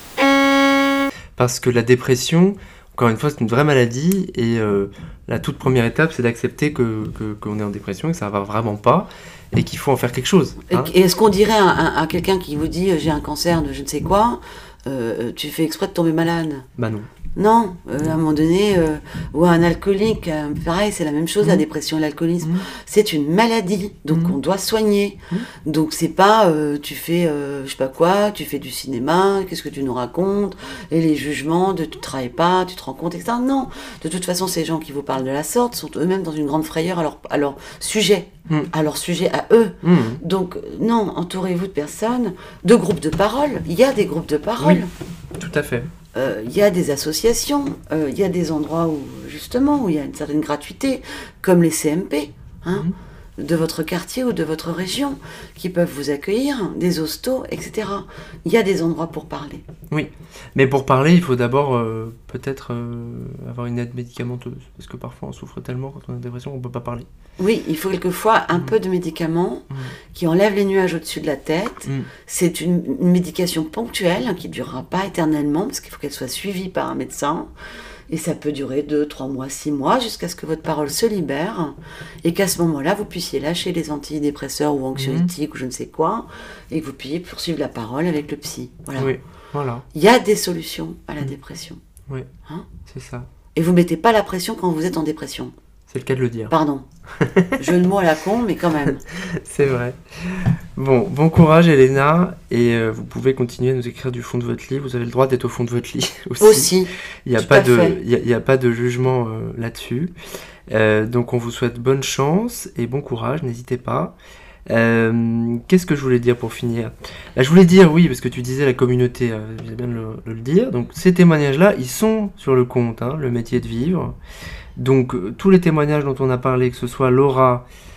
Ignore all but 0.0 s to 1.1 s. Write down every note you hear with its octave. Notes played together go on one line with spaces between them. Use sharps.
C#4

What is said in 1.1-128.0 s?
Parce que la dépression, encore une fois, c'est une vraie maladie. Et euh, la toute première étape, c'est d'accepter que, que- qu'on est en dépression et que ça va vraiment pas. Et qu'il faut en faire quelque chose. Et- hein. Et est-ce qu'on dirait à, à- à quelqu'un qui vous dit j'ai un cancer de je ne sais quoi, euh, tu fais exprès de tomber malade Bah non. Non, euh, à un moment donné, euh, ou un alcoolique, euh, pareil, c'est la même chose, la Mhm. dépression et l'alcoolisme. Mhm. C'est une maladie, donc Mhm. on doit soigner. Donc c'est pas, tu fais, je sais pas quoi, tu fais du cinéma, qu'est-ce que tu nous racontes, et les jugements de tu travailles pas, tu te rends compte, etc. Non, de toute façon, ces gens qui vous parlent de la sorte sont eux-mêmes dans une grande frayeur à leur, à leur sujet, à leur sujet à eux. Donc non, entourez-vous de personnes, de groupes de parole. Il y a des groupes de parole. Oui. Tout à fait. Euh, il y a des associations, euh, il y a des endroits où, justement, où il y a une certaine gratuité, comme les CMP, hein, de votre quartier ou de votre région, qui peuvent vous accueillir, des hostos, etc. Il y a des endroits pour parler. Mais pour parler, il faut d'abord euh, peut-être euh, avoir une aide médicamenteuse. Parce que parfois on souffre tellement quand on a une dépression qu'on peut pas parler. Oui, il faut quelquefois un Mhm. peu de médicaments Mhm. qui enlèvent les nuages au-dessus de la tête. Mhm. C'est une, une médication ponctuelle hein, qui ne durera pas éternellement, parce qu'il faut qu'elle soit suivie par un médecin. Et ça peut durer 2, 3 mois, 6 mois, jusqu'à ce que votre parole se libère. Et qu'à ce moment-là, vous puissiez lâcher les antidépresseurs ou anxiolytiques ou je ne sais quoi. Et que vous puissiez poursuivre la parole avec le psy. Voilà. Oui, voilà, Il y a des solutions à la Mhm. dépression. c'est ça. Et vous mettez pas la pression quand vous êtes en dépression. C'est le cas de le dire. Pardon. Jeu de mots à la con, mais quand même. C'est vrai. Bon, bon courage Elena, et euh, vous pouvez continuer à nous écrire du fond de votre lit. Vous avez le droit d'être au fond de votre lit aussi. Aussi. Il n'y a, pas de- fait. il y a, il y a pas de jugement euh, là-dessus. Euh, donc on vous souhaite bonne chance et bon courage, n'hésitez pas. Qu'est-ce que je voulais dire pour finir? Bah, Je voulais dire, oui, parce que tu disais la communauté, bien de le, de le dire. Donc ces témoignages-là, ils sont sur le compte, hein, le métier de vivre. Donc euh, tous les témoignages dont on a parlé, que ce soit Laura,